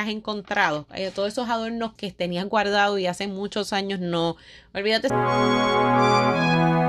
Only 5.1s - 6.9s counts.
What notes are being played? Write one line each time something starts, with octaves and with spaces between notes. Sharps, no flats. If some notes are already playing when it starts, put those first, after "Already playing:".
Already playing: B2 G#3 C#4
C#6
D6
E3 B3 G#5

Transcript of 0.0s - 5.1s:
has encontrado, eh, todos esos adornos que tenías guardados y hace muchos años no. Olvídate